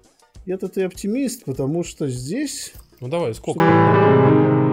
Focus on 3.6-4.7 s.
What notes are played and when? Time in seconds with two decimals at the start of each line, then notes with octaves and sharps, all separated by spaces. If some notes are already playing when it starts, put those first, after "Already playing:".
Already playing: E3 G3
3.68 A2
3.87 E3 G#3
3.94 G3
4.02 C3 G#3
4.25 D#3
4.44 C3